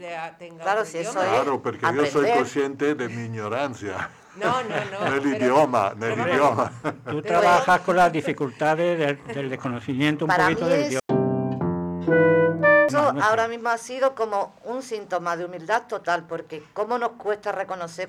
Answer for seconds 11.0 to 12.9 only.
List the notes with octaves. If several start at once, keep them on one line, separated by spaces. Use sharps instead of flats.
G1 C3 G4
F2
G#1 E3 B4
D#4 D5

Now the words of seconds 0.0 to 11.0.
sea tenga Claro, otro si eso idioma. es- Claro, porque yo soy aprender. consciente de mi ignorancia. No, no, no. Del pero- idioma, pero del vamos, idioma. Tú Pero- trabajas con las dificultades del, del desconocimiento un Para mí poquito del eso